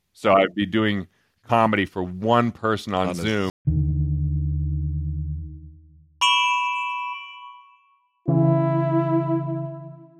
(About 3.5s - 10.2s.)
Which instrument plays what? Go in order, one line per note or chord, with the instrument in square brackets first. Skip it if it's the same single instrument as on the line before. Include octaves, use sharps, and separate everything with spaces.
[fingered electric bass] D#2 D3 D#3
[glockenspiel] B5 C#6 D7 E7 F#7
[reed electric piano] C#3 E3 [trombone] E4